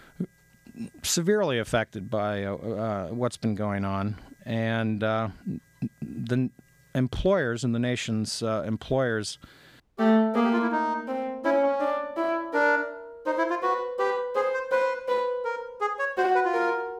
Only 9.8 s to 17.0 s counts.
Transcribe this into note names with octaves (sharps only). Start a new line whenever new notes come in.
A3 G4
A#3 G#4
G4
F4
E4
D#4
C4
C#4 E4
C#4
D4
E4
D4 A#4
D#4 C5
E4
F4
F#4 B4
G4 B4
G#4 C5
C5
B4 C5
B4
A#4
G#4
C#5
F#4 C5
B4
F4
A#4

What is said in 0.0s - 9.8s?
severely affected by uh, uh what's been going on. And uh, the employers and the nation's uh, employers